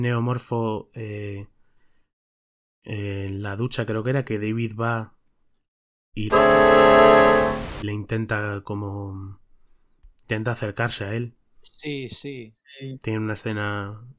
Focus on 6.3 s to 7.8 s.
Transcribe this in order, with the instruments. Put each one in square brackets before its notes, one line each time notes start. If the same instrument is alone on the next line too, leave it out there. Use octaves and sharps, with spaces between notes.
[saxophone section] D3 A3 C4 G#4 C#5 E5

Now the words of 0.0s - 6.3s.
neomorfo eh, en la ducha, creo que era que David va y